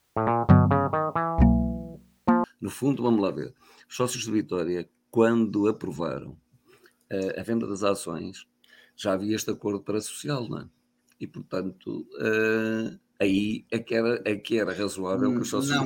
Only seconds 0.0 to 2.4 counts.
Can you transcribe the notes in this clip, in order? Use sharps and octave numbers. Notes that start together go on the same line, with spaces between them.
A2
A#2
G2 B2 D3 F#3 B3
C#3
D#3
E3
C2 B2 F#3 A#3
F3 A#3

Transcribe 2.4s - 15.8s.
no fundo, vamos lá ver. Os sócios de Vitória, quando aprovaram a, a venda das ações, já havia este acordo para social, não é? E, portanto, uh, aí é que, era, é que era razoável que os sócios não,